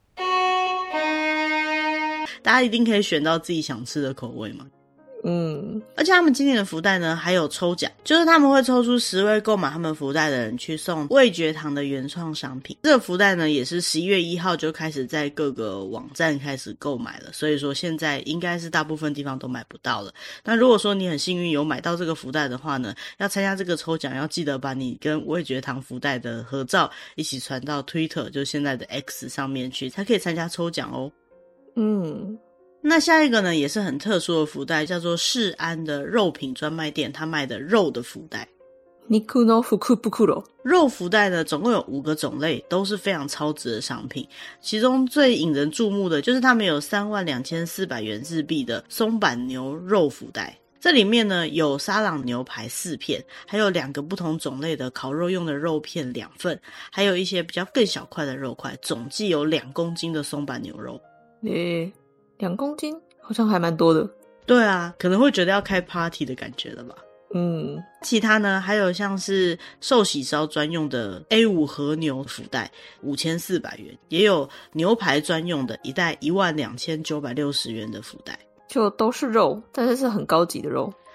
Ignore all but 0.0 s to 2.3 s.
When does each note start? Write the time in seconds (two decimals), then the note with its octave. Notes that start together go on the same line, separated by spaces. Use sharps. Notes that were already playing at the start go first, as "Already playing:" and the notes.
0.18 F#4
0.92 D#4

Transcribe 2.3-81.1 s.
大家一定可以选到自己想吃的口味嘛。嗯，而且他们今年的福袋呢，还有抽奖，就是他们会抽出十位购买他们福袋的人去送味觉堂的原创商品。这个福袋呢，也是十一月一号就开始在各个网站开始购买了，所以说现在应该是大部分地方都买不到了。那如果说你很幸运有买到这个福袋的话呢，要参加这个抽奖，要记得把你跟味觉堂福袋的合照一起传到 Twitter，就现在的 X 上面去，才可以参加抽奖哦。嗯。那下一个呢，也是很特殊的福袋，叫做世安的肉品专卖店，他卖的肉的福袋。肉の福袋。肉福袋呢，总共有五个种类，都是非常超值的商品。其中最引人注目的就是他们有三万两千四百元日币的松板牛肉福袋，这里面呢有沙朗牛排四片，还有两个不同种类的烤肉用的肉片两份，还有一些比较更小块的肉块，总计有两公斤的松板牛肉。诶、欸。两公斤好像还蛮多的，对啊，可能会觉得要开 party 的感觉了吧？嗯，其他呢，还有像是寿喜烧专用的 A 五和牛福袋，五千四百元，也有牛排专用的一袋一万两千九百六十元的福袋，就都是肉，但是是很高级的肉。